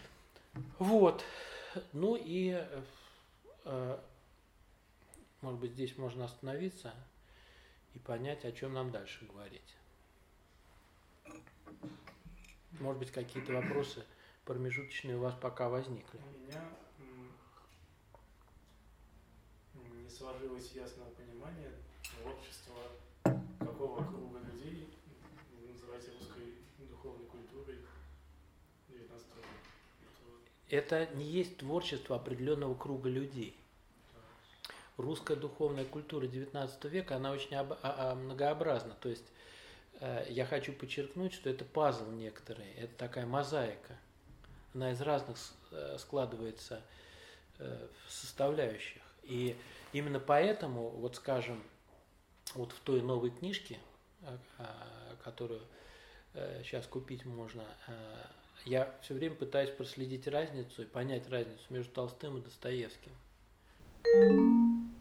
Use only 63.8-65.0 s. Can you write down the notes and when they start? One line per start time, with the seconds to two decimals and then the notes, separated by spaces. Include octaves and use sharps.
64.05 A#4
64.13 G3
64.22 A4
64.30 C#4
64.38 A#3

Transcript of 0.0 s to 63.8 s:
Вот. Ну и э, может быть, здесь можно остановиться и понять, о чем нам дальше говорить. Может быть, какие-то вопросы промежуточные у вас пока возникли. У меня не сложилось ясного понимания творчества какого круга людей вы называете русской духовной культурой 19 века. Это не есть творчество определенного круга людей русская духовная культура XIX века, она очень об, а, а, многообразна. То есть э, я хочу подчеркнуть, что это пазл некоторый, это такая мозаика. Она из разных э, складывается э, составляющих. И именно поэтому, вот скажем, вот в той новой книжке, которую сейчас купить можно, я все время пытаюсь проследить разницу и понять разницу между Толстым и Достоевским.